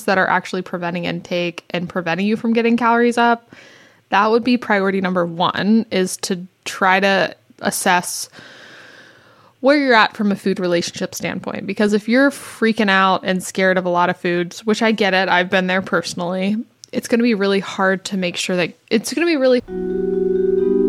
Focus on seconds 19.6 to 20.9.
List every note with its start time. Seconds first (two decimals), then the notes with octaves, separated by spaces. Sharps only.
19.68 F#3 B3 E4 F#4
19.90 G4
20.13 F#4
20.35 G4
20.58 G3 B3 D#4 F#4 G4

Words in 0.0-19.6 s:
that are actually preventing intake and preventing you from getting calories up, that would be priority number one is to try to assess where you're at from a food relationship standpoint. Because if you're freaking out and scared of a lot of foods, which I get it, I've been there personally, it's going to be really hard to make sure that it's going to be really